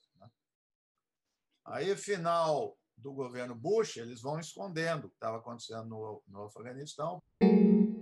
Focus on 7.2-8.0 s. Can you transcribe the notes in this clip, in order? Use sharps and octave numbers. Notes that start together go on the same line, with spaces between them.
F#3 G3 A3 F#4 G#4 A#4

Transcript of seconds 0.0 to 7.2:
Né? Aí, final do governo Bush, eles vão escondendo o que estava acontecendo no, no Afeganistão,